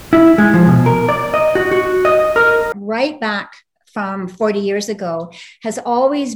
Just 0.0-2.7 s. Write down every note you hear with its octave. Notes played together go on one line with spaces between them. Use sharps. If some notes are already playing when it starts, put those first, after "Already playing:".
E4
G#3
F3
B2
A#4
D5
D#5
F#4
F#4
D#5
A#4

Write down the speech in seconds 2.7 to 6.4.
right back from 40 years ago, has always